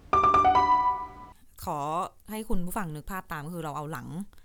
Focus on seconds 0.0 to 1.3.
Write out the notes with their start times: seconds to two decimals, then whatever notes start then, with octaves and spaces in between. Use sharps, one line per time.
0.13 D6
0.24 D6
0.34 D6
0.45 F#5
0.55 B5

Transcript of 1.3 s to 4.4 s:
ขอให้คุณผู้ฟังนึกภาพตามก็คือเราเอาหลัง